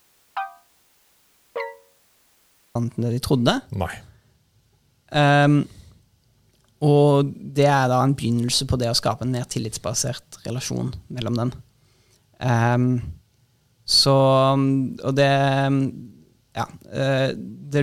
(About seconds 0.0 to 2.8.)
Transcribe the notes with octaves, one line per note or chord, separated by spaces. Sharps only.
F5 G5 B5 D6 D#6 G6
A#4 C#5 A#5 B5 B6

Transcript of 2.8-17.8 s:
annet enn det de trodde. Nei. Um, og det er da en begynnelse på det å skape en mer tillitsbasert relasjon mellom dem. Um, så Og det Ja. Uh, The